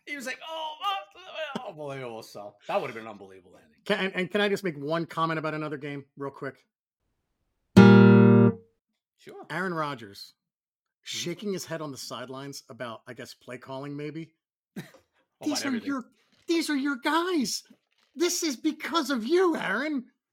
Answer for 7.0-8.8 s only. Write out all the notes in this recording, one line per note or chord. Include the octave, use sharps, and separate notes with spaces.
A#2 G3